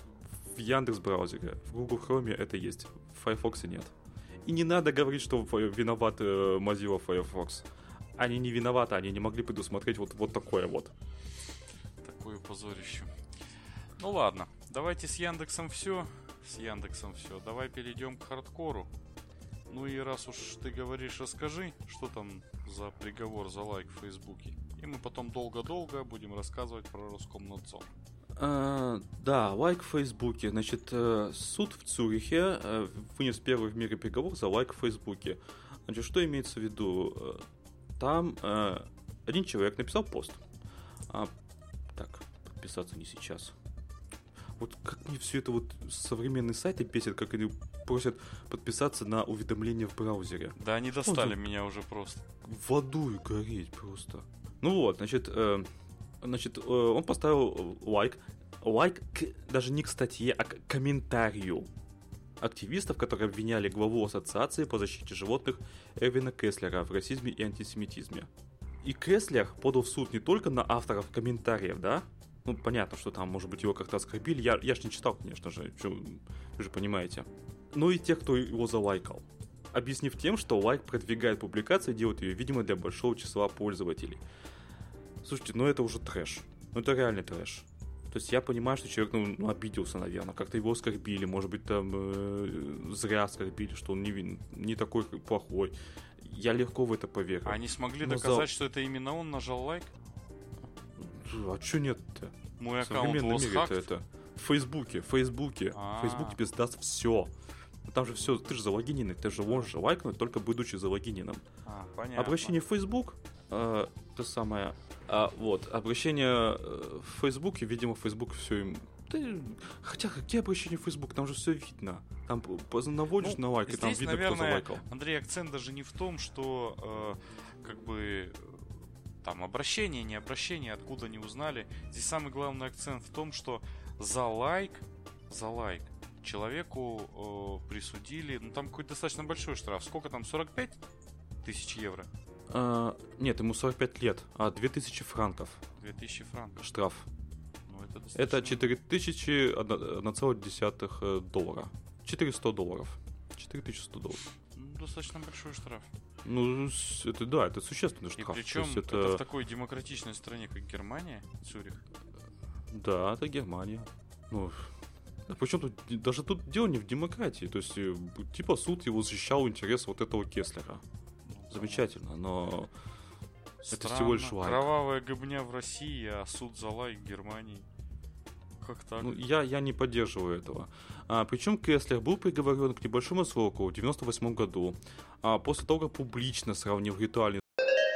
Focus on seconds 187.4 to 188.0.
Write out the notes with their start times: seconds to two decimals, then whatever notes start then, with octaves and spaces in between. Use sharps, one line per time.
187.59 C5
187.68 C#5
187.77 D#5